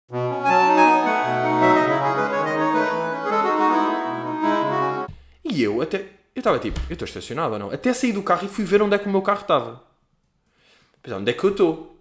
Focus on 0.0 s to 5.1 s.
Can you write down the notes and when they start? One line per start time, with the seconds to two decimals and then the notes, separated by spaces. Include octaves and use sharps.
0.11 B2
0.30 C#4
0.45 G#5
0.48 F#3 A5
0.68 D#4
0.77 G#5
0.86 B3
1.05 A3 F#5
1.24 B2
1.43 D#4
1.61 F#3 E5
1.76 C#3 D#5
1.90 E4
1.99 C#4 G#4
2.17 G#3 B4
2.32 C#5
2.37 D#3
2.46 D#5
2.54 D#4 C#5
2.73 A3 B4
2.93 E3
3.11 C#4
3.25 G#4
3.30 G#3 A4
3.44 F#4
3.49 D#4
3.58 F#4
3.68 B3 E4
3.86 A3
4.05 B2
4.24 D#4
4.42 G#3 E4
4.61 C#3
4.71 F#4
4.81 C#4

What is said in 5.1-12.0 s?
E eu até, eu estava tipo, eu estou estacionado ou não? Até saí do carro e fui ver onde é que o meu carro estava. Pensar, onde é que eu estou?